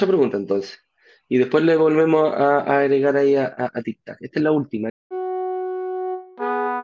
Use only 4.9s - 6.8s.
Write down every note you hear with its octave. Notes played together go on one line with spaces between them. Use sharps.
F#4
B3 G#4